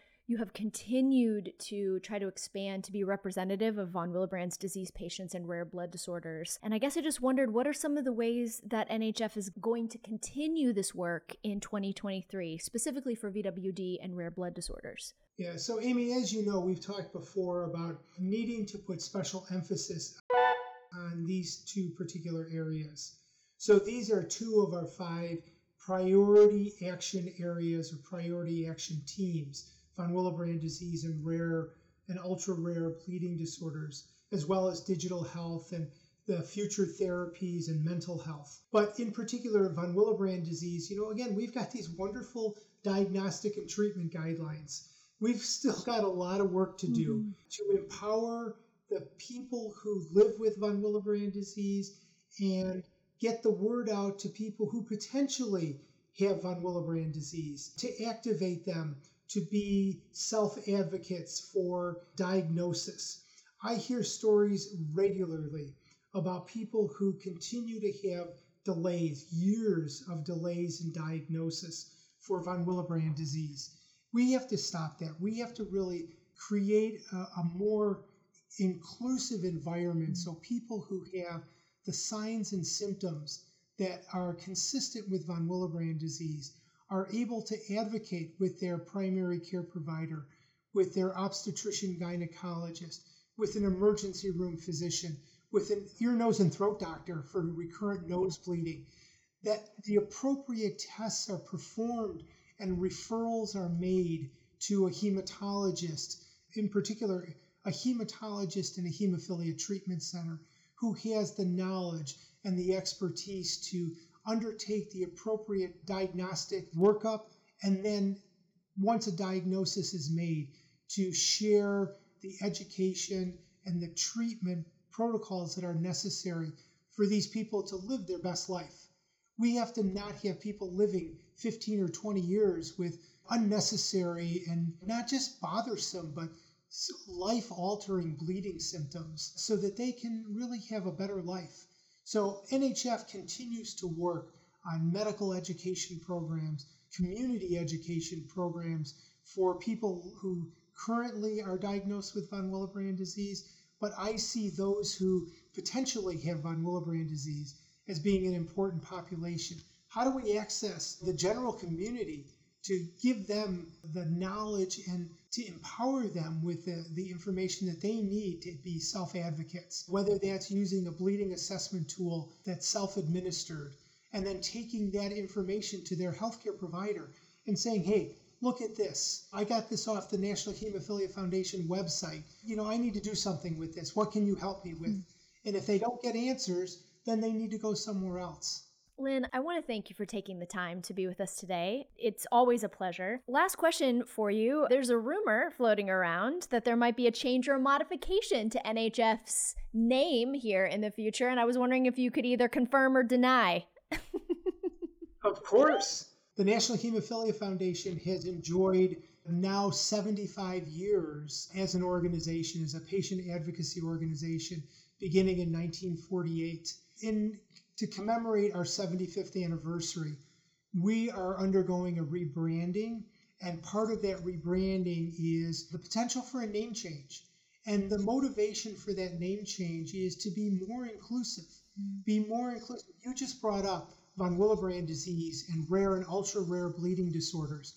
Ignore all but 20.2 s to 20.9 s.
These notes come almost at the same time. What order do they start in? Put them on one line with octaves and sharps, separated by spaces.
B4 F#5 A5